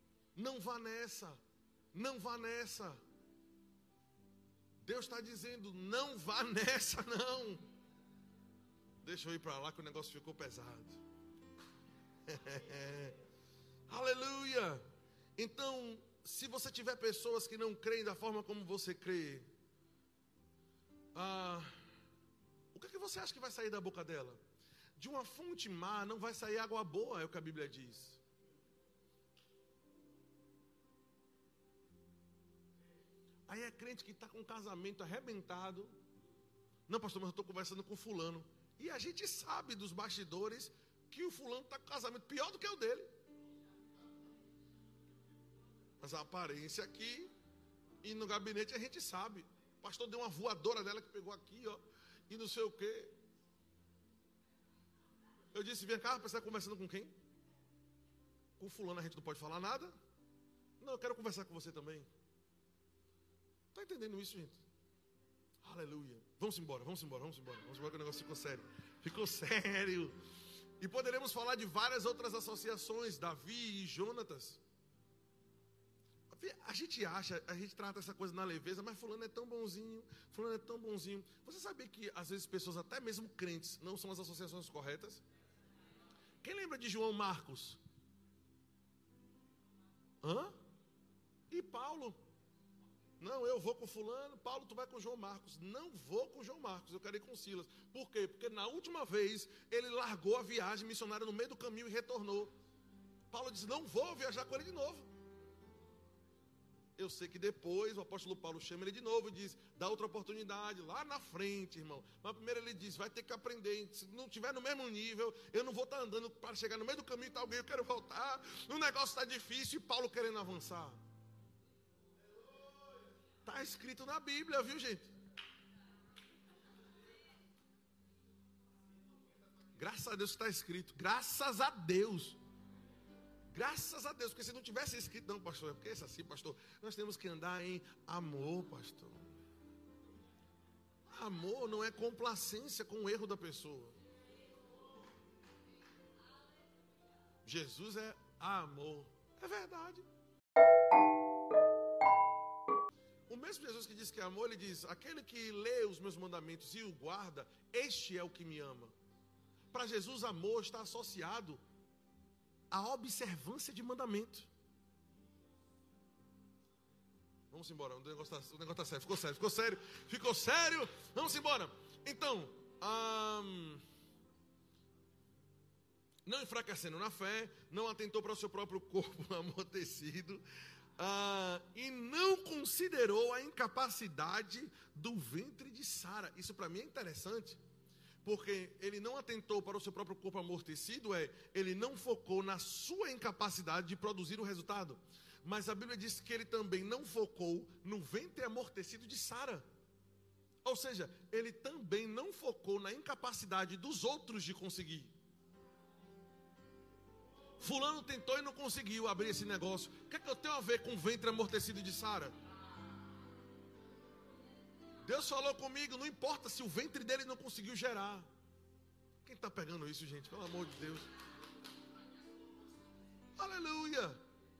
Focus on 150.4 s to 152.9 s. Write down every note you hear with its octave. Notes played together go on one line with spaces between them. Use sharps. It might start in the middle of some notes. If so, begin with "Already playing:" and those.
B4 E5 G5
D#4 G4 F5 G5 A5
A4 D#5
G5 B5
G#4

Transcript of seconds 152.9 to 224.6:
O mesmo Jesus que diz que é amor, ele diz: aquele que lê os meus mandamentos e o guarda, este é o que me ama. Para Jesus, amor está associado à observância de mandamento. Vamos embora, o negócio está tá sério, ficou sério, ficou sério, ficou sério, vamos embora. Então, não enfraquecendo na fé, não atentou para o seu próprio corpo amortecido, ah, e não considerou a incapacidade do ventre de Sara. Isso para mim é interessante, porque ele não atentou para o seu próprio corpo amortecido, é, ele não focou na sua incapacidade de produzir o resultado. Mas a Bíblia diz que ele também não focou no ventre amortecido de Sara. Ou seja, ele também não focou na incapacidade dos outros de conseguir. Fulano tentou e não conseguiu abrir esse negócio. O que, é que eu tenho a ver com o ventre amortecido de Sara? Deus falou comigo, não importa se o ventre dele não conseguiu gerar. Quem está pegando isso, gente? Pelo amor de Deus. Aleluia.